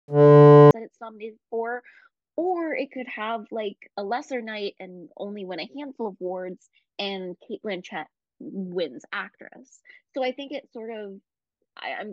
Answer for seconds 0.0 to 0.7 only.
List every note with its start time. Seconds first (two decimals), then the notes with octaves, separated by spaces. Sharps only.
0.11 D3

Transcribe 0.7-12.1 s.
that it's nominated for. Or it could have like a lesser night and only win a handful of awards and Cate Blanchett wins actress. So I think it sort of I, I'm